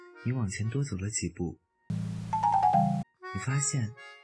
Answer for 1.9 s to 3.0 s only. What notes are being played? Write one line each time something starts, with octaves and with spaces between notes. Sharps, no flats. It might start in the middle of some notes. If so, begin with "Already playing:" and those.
Already playing: A2 E3 G3
A5
G#5 A#5
G5 A5
F#5 G#5
C#3 E3 G3 F5 G5